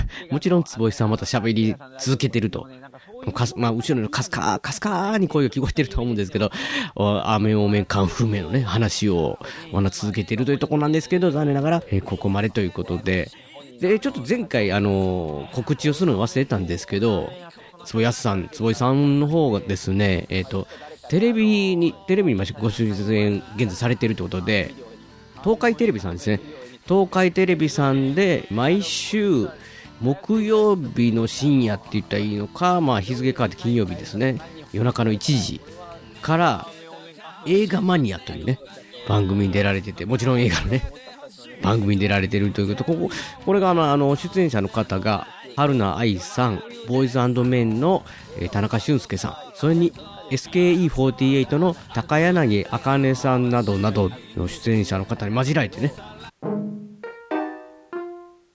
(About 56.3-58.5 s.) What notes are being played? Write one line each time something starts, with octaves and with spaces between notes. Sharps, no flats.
C3 D#3 E3 G#3 A3
A#4
D#4 F#4 G4 B4 D#5 A5
F4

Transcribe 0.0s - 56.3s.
もちろん坪井さんはまた喋り続けてると。かす、まあ、後ろのかすかー、かすかーに声が聞こえてると思うんですけど、おアメオメンカンフメのね、話を、まだ続けてるというところなんですけど、残念ながら、えーここまでということで、で、ちょっと前回、あのー告知をするの忘れてたんですけど、坪井さん、坪井さんの方がですね、えっ、と、テレビに、テレビにまご出演、現在されているということで、東海テレビさんですね。東海テレビさんで、毎週、木曜日の深夜って言ったらいいのか、まあ日付変わって金曜日ですね。夜中の1時 から、映画マニアというね、番組に出られてて、もちろん映画のね、番組に出られてるということ、ここ、これがあの、出演者の方が、春菜愛さん、ボーイズメンの、田中俊介さん、それに SKE48 の高柳茜さんなどなどの出演者の方に混じられてね、